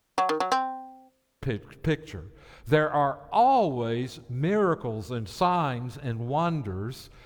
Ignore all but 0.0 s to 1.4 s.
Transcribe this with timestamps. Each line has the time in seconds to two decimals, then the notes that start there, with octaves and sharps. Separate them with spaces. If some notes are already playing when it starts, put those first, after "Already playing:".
0.18 F#3
0.29 D#3
0.40 F#3
0.52 C4